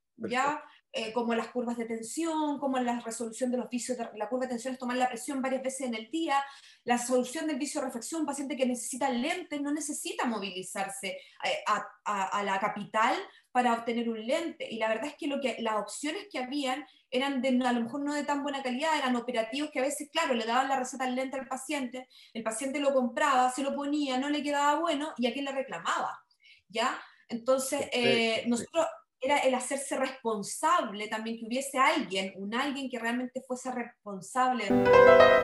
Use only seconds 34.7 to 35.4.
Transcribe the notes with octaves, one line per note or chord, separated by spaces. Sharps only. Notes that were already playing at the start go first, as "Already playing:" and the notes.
Already playing: B2 G3 B3
B4
C5
E5
D#5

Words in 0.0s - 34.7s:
¿ya? Eh, como las curvas de tensión, como la resolución de los vicios, de, la curva de tensión es tomar la presión varias veces en el día, la solución del vicio de reflexión, un paciente que necesita lente no necesita movilizarse eh, a, la capital para obtener un lente. Y la verdad es que, lo que las opciones que habían eran de, a lo mejor no de tan buena calidad, eran operativos que a veces, claro, le daban la receta al lente al paciente, el paciente lo compraba, se lo ponía, no le quedaba bueno y a quién le reclamaba. ¿Ya? Entonces, eh, nosotros era el hacerse responsable también, que hubiese alguien, un alguien que realmente fuese responsable de